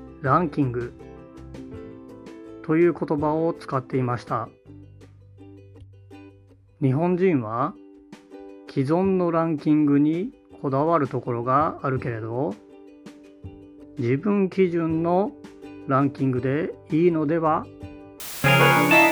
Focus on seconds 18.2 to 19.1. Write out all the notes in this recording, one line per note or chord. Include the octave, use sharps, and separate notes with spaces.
C#3 F3 C4 C#4 G#4 A#4
A#3 B4 C#6
D4
A#3 E4 D#5 A5 B6